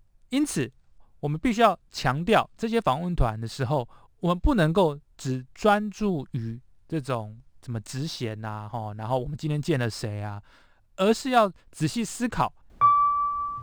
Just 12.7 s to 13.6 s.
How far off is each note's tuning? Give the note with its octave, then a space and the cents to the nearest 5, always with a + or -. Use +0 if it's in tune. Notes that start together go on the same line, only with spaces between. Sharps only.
D6 -25